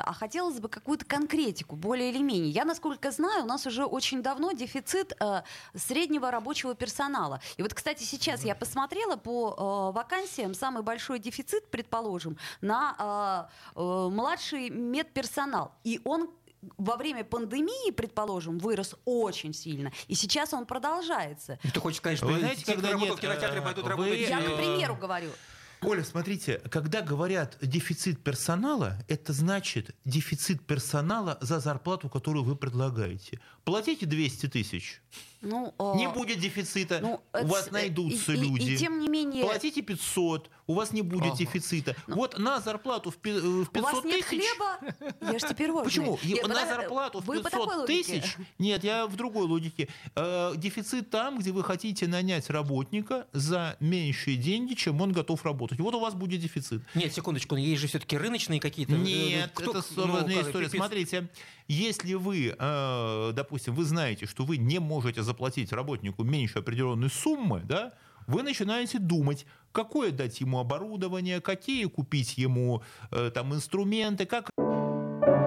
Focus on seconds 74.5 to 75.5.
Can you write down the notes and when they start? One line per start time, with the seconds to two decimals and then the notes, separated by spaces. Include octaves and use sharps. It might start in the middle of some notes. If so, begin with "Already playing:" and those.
74.58 D3 A3 D4 F#4 B4
75.22 D5
75.26 C#3 G3 D4 F#4 C#5